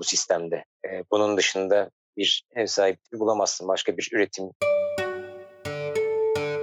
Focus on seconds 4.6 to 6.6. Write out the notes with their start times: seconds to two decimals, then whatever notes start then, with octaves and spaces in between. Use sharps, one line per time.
4.62 D5
4.98 F#4
5.65 D3
5.95 A4
6.35 D3